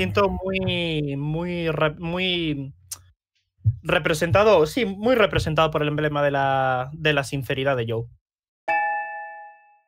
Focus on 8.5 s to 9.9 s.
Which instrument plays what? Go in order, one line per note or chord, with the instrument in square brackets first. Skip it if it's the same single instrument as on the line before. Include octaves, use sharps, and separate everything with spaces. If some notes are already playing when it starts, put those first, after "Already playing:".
[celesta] E5 G#5 A6 E7